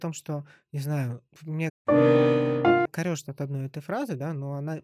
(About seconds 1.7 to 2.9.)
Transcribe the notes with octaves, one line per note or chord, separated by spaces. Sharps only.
C3 D#3 B3 D4 D5
F4 F5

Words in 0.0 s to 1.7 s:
том, что, не знаю, мне